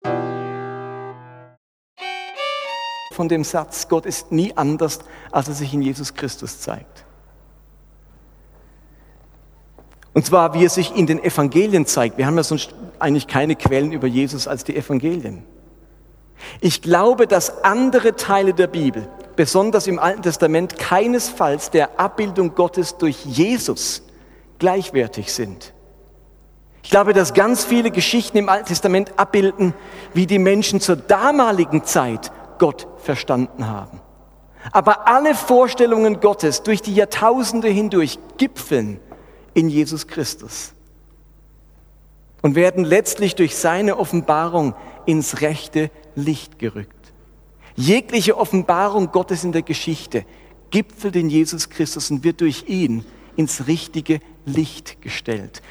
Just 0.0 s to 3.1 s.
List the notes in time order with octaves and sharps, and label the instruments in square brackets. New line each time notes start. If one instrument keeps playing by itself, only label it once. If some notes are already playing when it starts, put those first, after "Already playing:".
[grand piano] B2 E3 [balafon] F4 D5 F#5 [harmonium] G4
[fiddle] F#4 G5
C#5 D5
A#5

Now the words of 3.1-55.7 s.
von dem Satz, Gott ist nie anders, als er sich in Jesus Christus zeigt. Und zwar, wie er sich in den Evangelien zeigt. Wir haben ja sonst eigentlich keine Quellen über Jesus als die Evangelien. Ich glaube, dass andere Teile der Bibel, besonders im Alten Testament, keinesfalls der Abbildung Gottes durch Jesus gleichwertig sind. Ich glaube, dass ganz viele Geschichten im Alten Testament abbilden, wie die Menschen zur damaligen Zeit Gott verstanden haben. Aber alle Vorstellungen Gottes durch die Jahrtausende hindurch gipfeln in Jesus Christus und werden letztlich durch seine Offenbarung ins rechte Licht gerückt. Jegliche Offenbarung Gottes in der Geschichte gipfelt in Jesus Christus und wird durch ihn ins richtige Licht gestellt.